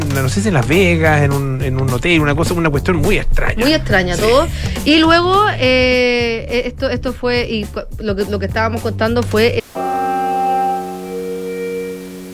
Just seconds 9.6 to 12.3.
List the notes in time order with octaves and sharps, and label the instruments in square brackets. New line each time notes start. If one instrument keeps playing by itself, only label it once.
[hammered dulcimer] F#2 D5 [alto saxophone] C4
[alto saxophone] A#4